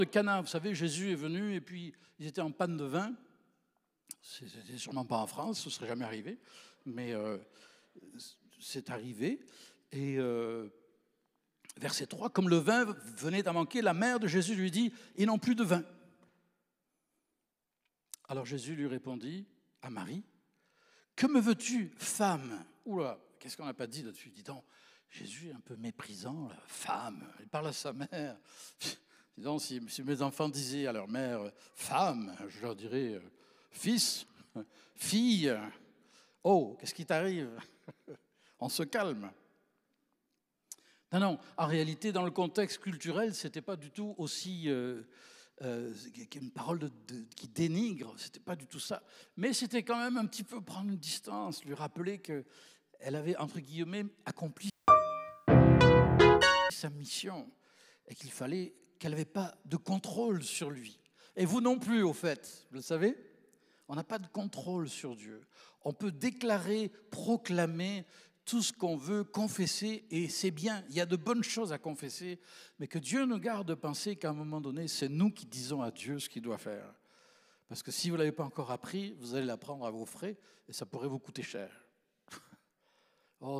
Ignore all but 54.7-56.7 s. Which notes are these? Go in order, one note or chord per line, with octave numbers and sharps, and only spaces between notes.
D#5 D6
E1 C2 C4
B4
F4 G#4 B4
C#5 A#5 F#6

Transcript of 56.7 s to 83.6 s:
sa mission et qu'il fallait qu'elle n'avait pas de contrôle sur lui. Et vous non plus, au fait, vous le savez On n'a pas de contrôle sur Dieu. On peut déclarer, proclamer tout ce qu'on veut, confesser, et c'est bien, il y a de bonnes choses à confesser, mais que Dieu nous garde de penser qu'à un moment donné, c'est nous qui disons à Dieu ce qu'il doit faire. Parce que si vous ne l'avez pas encore appris, vous allez l'apprendre à vos frais, et ça pourrait vous coûter cher. oh